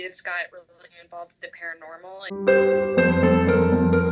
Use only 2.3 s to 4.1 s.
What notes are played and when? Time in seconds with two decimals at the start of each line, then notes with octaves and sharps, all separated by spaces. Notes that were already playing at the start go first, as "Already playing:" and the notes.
Already playing: G3 G4
2.47 G4 C5
2.72 G4
2.97 F2 C5
3.22 F2 A4
3.47 F2 A#4
3.72 F2
3.93 A#4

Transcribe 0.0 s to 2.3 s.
just got really involved with the paranormal